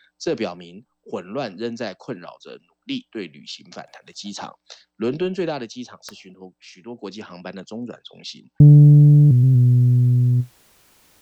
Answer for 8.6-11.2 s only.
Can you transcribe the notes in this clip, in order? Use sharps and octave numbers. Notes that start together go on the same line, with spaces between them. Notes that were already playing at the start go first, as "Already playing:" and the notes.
Already playing: D3
B2
C3
B2